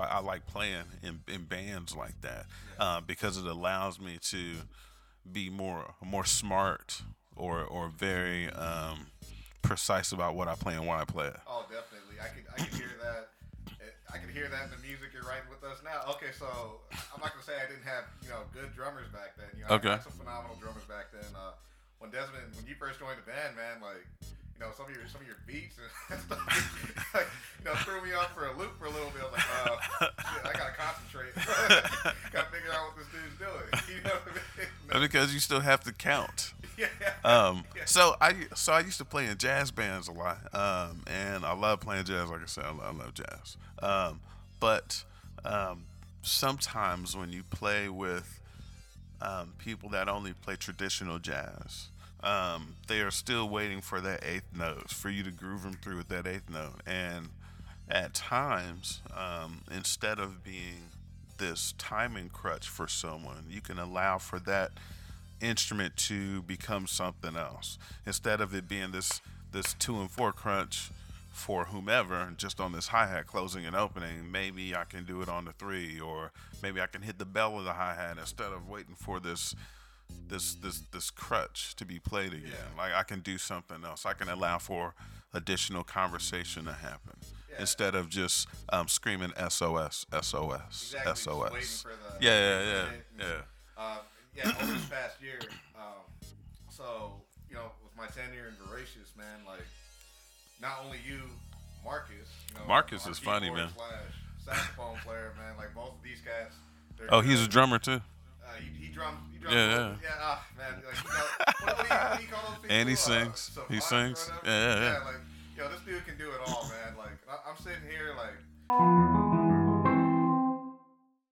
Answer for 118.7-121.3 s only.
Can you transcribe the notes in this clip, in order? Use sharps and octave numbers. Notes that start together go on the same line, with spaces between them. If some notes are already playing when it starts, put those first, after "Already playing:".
Already playing: B3 B4
F3
E2
G#3
E3
G2
G#3
E3 C4 C5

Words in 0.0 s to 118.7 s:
I, I like playing in, in bands like that uh, because it allows me to be more more smart or or very um, precise about what I play and why I play it. Oh, definitely. I could I could hear that. I could hear that in the music you're writing with us now. Okay, so I'm not gonna say I didn't have you know good drummers back then. You know, Okay. I had some phenomenal drummers back then. Uh, when Desmond, when you first joined the band, man, like you know some of your some of your beats and stuff, like, you know, threw me off for a loop for a little bit. I was like, uh, shit, I gotta concentrate. gotta figure out what this dude's doing. You know what I mean? Because you still have to count. yeah. Um, Yeah. so I so I used to play in jazz bands a lot, um, and I love playing jazz. Like I said, I love, I love jazz. Um, but um, sometimes when you play with um, people that only play traditional jazz, um, they are still waiting for that eighth note for you to groove them through with that eighth note. And at times, um, instead of being this timing crutch for someone, you can allow for that instrument to become something else. Instead of it being this this two and four crunch for whomever just on this hi-hat closing and opening maybe i can do it on the three or maybe i can hit the bell of the hi-hat instead of waiting for this this this this crutch to be played again. Like i can do something else. I can allow for additional conversation to happen Yeah. instead of just um, screaming sos sos Exactly, sos the- yeah yeah yeah yeah Uh, yeah, over this past year, um, so you know, with my tenure in Voracious, man, like not only you, Marcus. You know, Marcus is funny, man. Saxophone player, man. Like both of these they're oh he's a drummer too Uh, he, he drums. He drums Yeah, yeah, yeah. yeah. ah, man, like, you know, what, what, do you, what do you call those people? And he Uh, sings. savants He sings. whatever? Yeah, yeah, yeah. like, yo, this dude can do it all, man. Like, I, I'm sitting here, like,